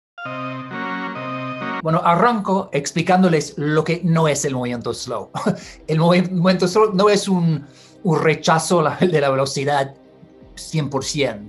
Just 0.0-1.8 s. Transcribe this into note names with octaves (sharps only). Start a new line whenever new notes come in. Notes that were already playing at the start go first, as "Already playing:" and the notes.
F5
C3 D#5
F#3 A#3 C#4
C3 D#5
F#3 A#3 C#4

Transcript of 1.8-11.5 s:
bueno, arranco explicándoles lo que no es el movimiento slow. El movimiento slow no es un, un rechazo de la velocidad 100%.